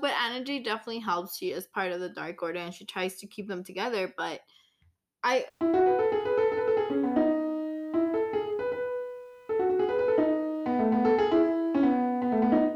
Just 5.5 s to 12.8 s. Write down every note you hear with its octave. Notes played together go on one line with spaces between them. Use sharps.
E4
F#4
B4
A4
G#4
B4
A4
A4
B4
A4
G#4
C#4
B3
D#4
E4
A4
G#4
B4
B4
A4
F#4
F#4
G#4
B4
B4
A4
D#4
B3
A3
B3
A4
G#4
E4
C#4
B3
B3
A3
B3
D#4